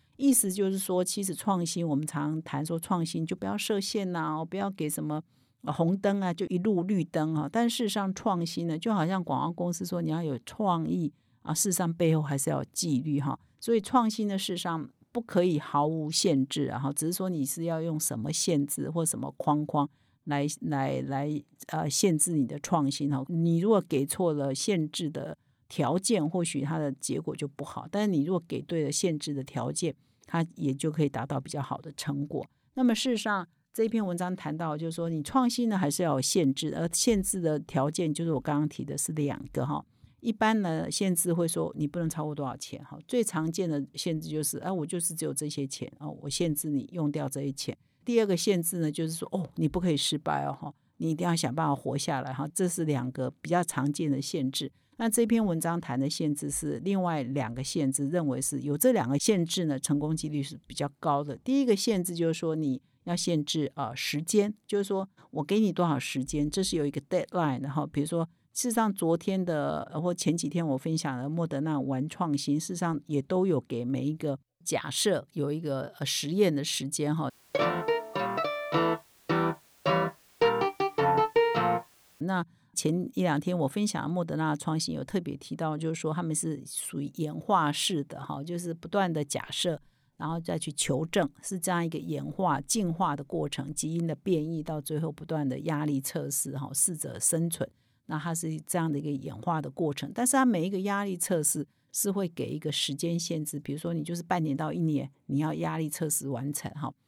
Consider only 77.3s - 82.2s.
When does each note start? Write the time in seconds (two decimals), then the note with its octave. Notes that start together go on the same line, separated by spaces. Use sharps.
77.55 C#5
77.59 E2 C#3 F3 A3 D5
77.88 A#4
78.15 A#2 G3 C#5
78.37 E5
78.44 D5
78.72 E2 E3 A3
79.29 E2 E3 G3
79.86 F2 E3 G3 C#5
80.41 A#2 G3 A#4
80.61 G4
80.80 G4
80.98 F2 C#3 A4
81.17 A4
81.36 A#4
81.55 A#2 F3 A3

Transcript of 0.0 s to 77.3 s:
意思就是说，其实创新，我们常常谈说创新，就不要设限呐，不要给什么红灯啊，就一路绿灯啊。但事实上，创新呢，就好像广告公司说你要有创意啊，事实上背后还是要纪律哈。所以创新的事实上不可以毫无限制啊，只是说你是要用什么限制或什么框框来来来呃限制你的创新哈。你如果给错了限制的条件，或许它的结果就不好。但是你如果给对了限制的条件，它也就可以达到比较好的成果。那么事实上，这篇文章谈到，就是说你创新呢还是要有限制，而限制的条件就是我刚刚提的是两个哈。一般呢，限制会说你不能超过多少钱哈。最常见的限制就是，哎，我就是只有这些钱哦，我限制你用掉这些钱。第二个限制呢，就是说，哦，你不可以失败哦哈，你一定要想办法活下来哈。这是两个比较常见的限制。那这篇文章谈的限制是另外两个限制，认为是有这两个限制呢，成功几率是比较高的。第一个限制就是说你要限制啊时间，就是说我给你多少时间，这是有一个 deadline。然后比如说，事实上昨天的或前几天我分享的莫德纳玩创新，事实上也都有给每一个假设有一个呃实验的时间哈。